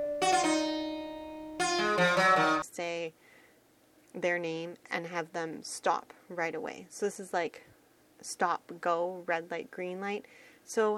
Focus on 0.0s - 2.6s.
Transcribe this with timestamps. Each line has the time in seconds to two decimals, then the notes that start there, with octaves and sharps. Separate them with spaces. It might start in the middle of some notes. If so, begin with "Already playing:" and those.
Already playing: D4
0.22 F#4
0.32 F4
0.44 D#4
1.60 F4
1.78 G#3
1.98 F3
2.17 F#3
2.36 D#3